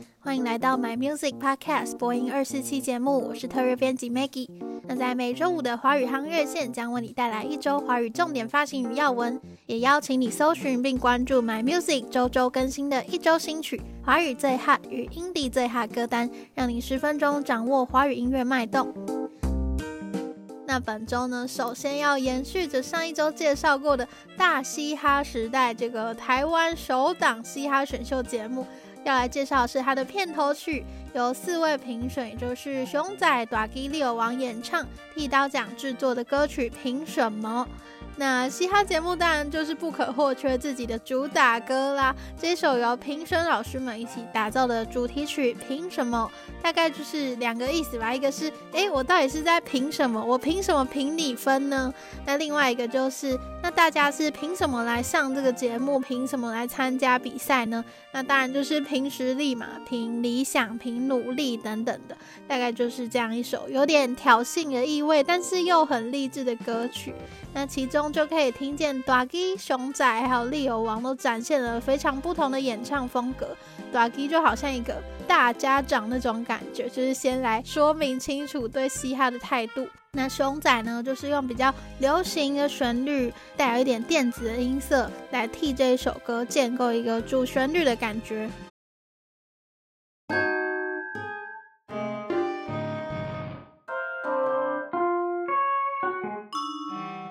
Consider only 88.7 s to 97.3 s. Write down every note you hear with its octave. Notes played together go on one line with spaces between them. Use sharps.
D#4 F#4 A5 G6 G#6
G#4
C3 G#3 A3
D4 F4 G4 D5
A2 D3 D#4
F1 D2 G#2
A#4 C5 E5 F5
G3 C4 D4
D3 C5
F4
C#5
F#4
G#3
D4 D#4 C#6 E6
E3 G3 F#5